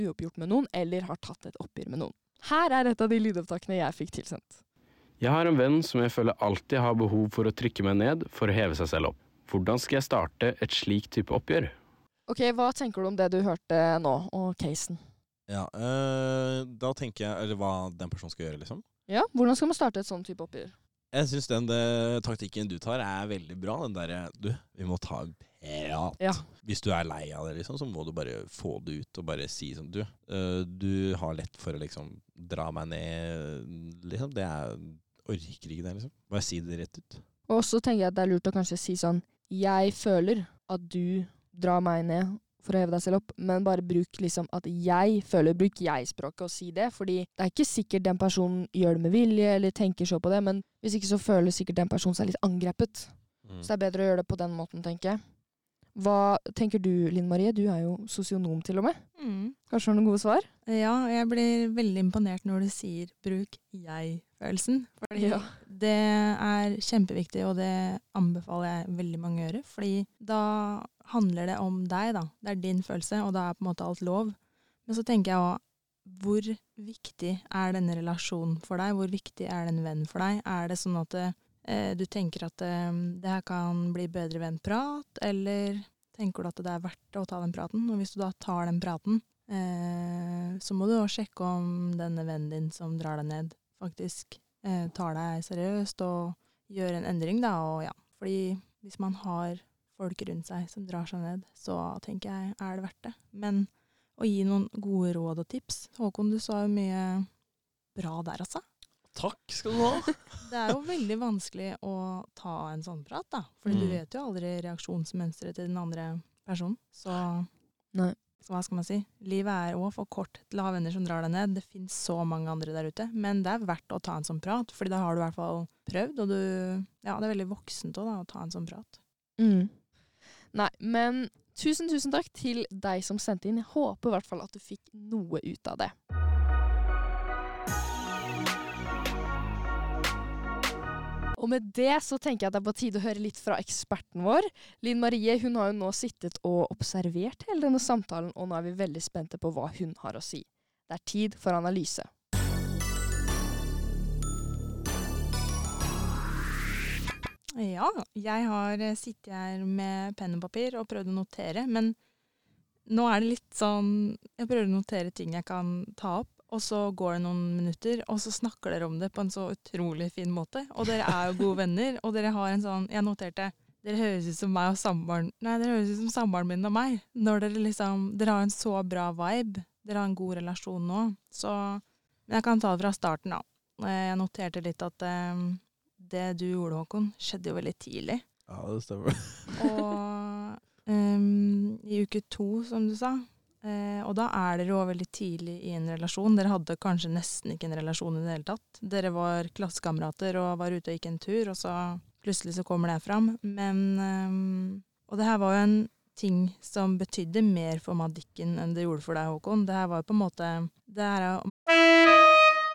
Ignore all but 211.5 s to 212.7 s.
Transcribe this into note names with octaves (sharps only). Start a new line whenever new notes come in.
E4
D#5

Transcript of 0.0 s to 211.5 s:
uoppgjort med noen, eller har tatt et oppgjør med noen. Her er et av de lydopptakene jeg fikk tilsendt. Jeg har en venn som jeg føler alltid har behov for å trykke meg ned for å heve seg selv opp. Hvordan skal jeg starte et slikt type oppgjør? Ok, Hva tenker du om det du hørte nå, og casen? Ja, øh, da tenker jeg Eller hva den personen skal gjøre, liksom. Ja, Hvordan skal man starte et sånn type oppgjør? Jeg syns den det, taktikken du tar, er veldig bra. Den derre Du, vi må ta en prat. Ja. Hvis du er lei av det, liksom, så må du bare få det ut og bare si sånn Du, uh, du har lett for å liksom dra meg ned, liksom. Det er Orker ikke det, liksom. Bare si det rett ut. Og så tenker jeg at det er lurt å kanskje si sånn Jeg føler at du drar meg ned for å heve deg selv opp, men bare bruk liksom at jeg føler Bruk jeg-språket og si det, fordi det er ikke sikkert den personen gjør det med vilje eller tenker så på det, men hvis ikke så føler sikkert den personen seg litt angrepet. Mm. Så det er bedre å gjøre det på den måten, tenker jeg. Hva tenker du, Linn Marie? Du er jo sosionom til og med. Mm. Kanskje har noen gode svar? Ja, jeg blir veldig imponert når du sier 'bruk jeg-følelsen'. Fordi Ja. det er kjempeviktig, og det anbefaler jeg veldig mange å gjøre. Fordi da handler det om deg, da. Det er din følelse, og da er på en måte alt lov. Men så tenker jeg òg hvor viktig er denne relasjonen for deg? Hvor viktig er den vennen for deg? Er det sånn at eh, du tenker at eh, det her kan bli bedre ved en prat, eller tenker du at det er verdt å ta den praten? Og hvis du da tar den praten, eh, så må du òg sjekke om denne vennen din som drar deg ned, faktisk eh, tar deg seriøst og gjør en endring, da. Og ja, fordi hvis man har folk rundt seg som drar seg ned, så tenker jeg er det verdt det. Men å gi noen gode råd og tips Håkon, du sa jo mye bra der, altså. Takk skal du ha. Det er jo veldig vanskelig å ta en sånn prat, da. Fordi du Mm. vet jo aldri reaksjonsmønsteret til den andre personen. Så, Nei. så hva skal man si? Livet er òg for kort til å ha venner som drar deg ned. Det fins så mange andre der ute. Men det er verdt å ta en sånn prat, Fordi da har du i hvert fall prøvd, og du Ja, det er veldig voksent òg, da, å ta en sånn prat. Mm. Nei, men tusen, tusen takk til deg som sendte inn. Jeg håper i hvert fall at du fikk noe ut av det. Og med det så tenker jeg at det er på tide å høre litt fra eksperten vår. Linn Marie hun har jo nå sittet og observert hele denne samtalen, og nå er vi veldig spente på hva hun har å si. Det er tid for analyse. Ja, jeg har eh, sittet her med penn og papir og prøvd å notere, men nå er det litt sånn Jeg prøver å notere ting jeg kan ta opp, og så går det noen minutter, og så snakker dere om det på en så utrolig fin måte. Og dere er jo gode venner, og dere har en sånn Jeg noterte dere høres ut som meg og samboeren Nei, dere høres ut som samboeren min og meg. Når dere liksom Dere har en så bra vibe. Dere har en god relasjon nå. Så Men jeg kan ta det fra starten, da. Eh, Jeg noterte litt at eh, det du gjorde, Håkon, skjedde jo veldig tidlig. Ja, det stemmer. Og um, i uke to, som du sa. uh, og da er dere jo veldig tidlig i en relasjon. Dere hadde kanskje nesten ikke en relasjon i det hele tatt. Dere var klassekamerater og var ute og gikk en tur, og så plutselig så kommer det fram. Men um, Og det her var jo en ting som betydde mer for Madikken enn det gjorde for deg, Håkon. Det her var jo på en måte Det her er